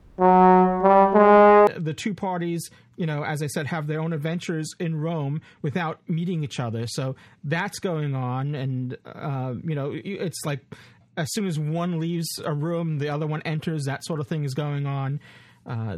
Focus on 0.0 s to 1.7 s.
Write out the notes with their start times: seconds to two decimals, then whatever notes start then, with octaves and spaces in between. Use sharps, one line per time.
0.20 F#3
0.82 G3
1.14 G#3